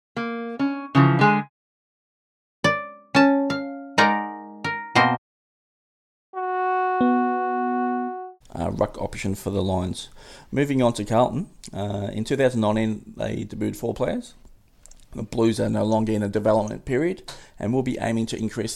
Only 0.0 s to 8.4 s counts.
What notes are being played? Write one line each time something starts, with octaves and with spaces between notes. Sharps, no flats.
A#3
C#4
C#3 E3 F3
D3 G#3 G#5
D5
C#4 A5
F5
G#3 D#4 A#4 D5 F#5 A#5
A#4
B2 A#3 C4 C5 D#5
F#4
B3